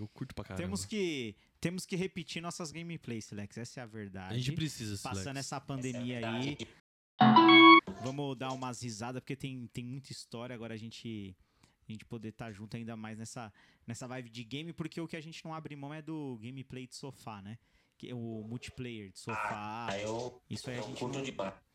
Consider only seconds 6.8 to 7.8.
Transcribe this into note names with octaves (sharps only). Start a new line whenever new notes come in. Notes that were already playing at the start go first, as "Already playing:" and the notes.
C3 A3 F#5
E4 B5
C#6